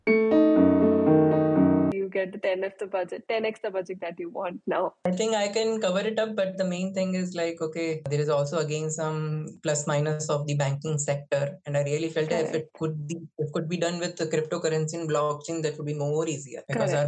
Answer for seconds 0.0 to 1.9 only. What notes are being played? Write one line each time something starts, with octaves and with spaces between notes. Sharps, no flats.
A3 C#7
D#4
F#2
A3
D#3
D#4
F#2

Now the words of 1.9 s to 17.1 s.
You get the 10x the budget, 10x the budget that you want now. I think I can cover it up, but the main thing is like, okay, there is also again some plus minus of the banking sector, and I really felt Correct. if it could be it could be done with the cryptocurrency and blockchain, that would be more easier because Correct.